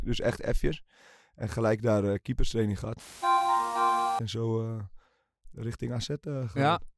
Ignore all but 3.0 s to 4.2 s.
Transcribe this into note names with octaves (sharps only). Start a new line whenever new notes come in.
F4 G5
F4
A#5
A#3
F4 G5
A#3